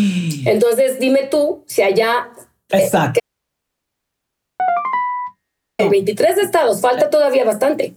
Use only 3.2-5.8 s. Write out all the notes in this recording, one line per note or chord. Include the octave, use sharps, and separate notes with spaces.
F#5
F5
D6
C6
B5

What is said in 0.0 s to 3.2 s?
Entonces, dime tú si allá, eh, Exacto.